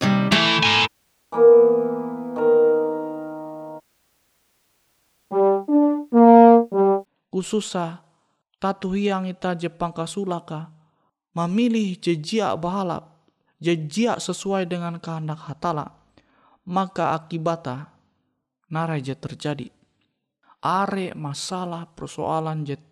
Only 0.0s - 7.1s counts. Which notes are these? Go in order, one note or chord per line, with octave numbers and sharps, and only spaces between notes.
D#2 C3 G3
E3 A3 E4
A#4 G#5
E3 A#3 B3
D#3 A#4
G3
D4
A#3
G3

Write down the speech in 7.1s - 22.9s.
khususah tatu yang ita Jepang kasulaka memilih jejia bahalap jejia sesuai dengan kehendak hatala. Maka akibatnya narai je terjadi. Are masalah persoalan je